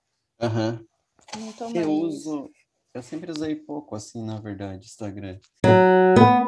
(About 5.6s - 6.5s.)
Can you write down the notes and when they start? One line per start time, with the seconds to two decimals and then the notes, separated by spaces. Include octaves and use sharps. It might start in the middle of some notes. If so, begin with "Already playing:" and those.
5.64 F#3
6.16 B3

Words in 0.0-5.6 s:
aham. Eu não tô Eu mais. uso. Eu sempre usei pouco, assim, na verdade, Instagram.